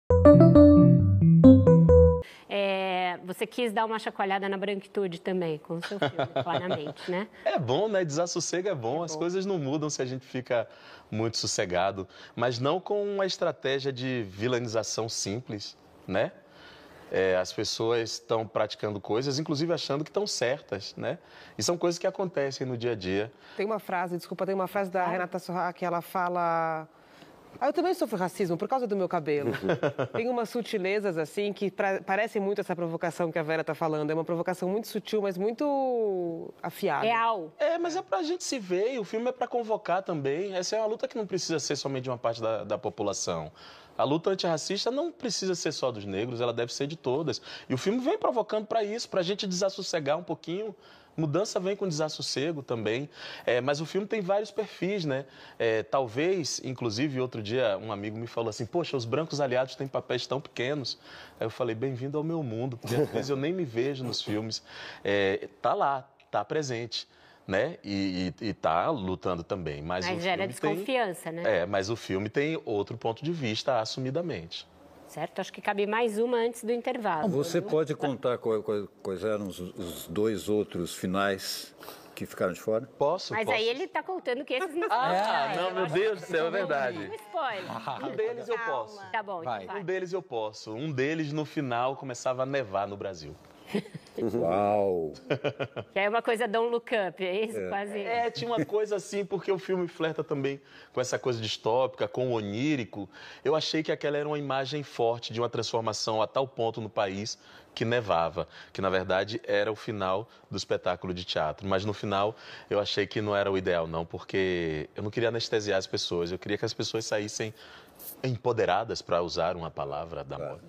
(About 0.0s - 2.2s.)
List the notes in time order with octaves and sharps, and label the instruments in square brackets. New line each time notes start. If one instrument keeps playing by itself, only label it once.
[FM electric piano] F2 B4
D4 D5
C3 F3
E4 E5
F2 D4 D5
F3
C3
G2
E3
G2 C4 C5
E3 B4
E2 B4